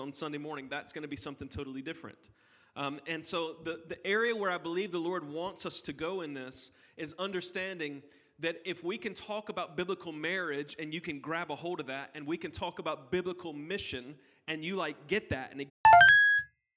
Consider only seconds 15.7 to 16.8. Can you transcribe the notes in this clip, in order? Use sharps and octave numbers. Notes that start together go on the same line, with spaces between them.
A5
F5
G6
G#6